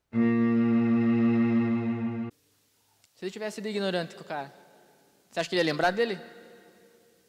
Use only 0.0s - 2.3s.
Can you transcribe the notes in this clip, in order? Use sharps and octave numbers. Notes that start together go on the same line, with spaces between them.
A#2 A#3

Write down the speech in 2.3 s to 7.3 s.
Se ele tivesse sido ignorante com o cara, você acha que ele ia lembrar dele?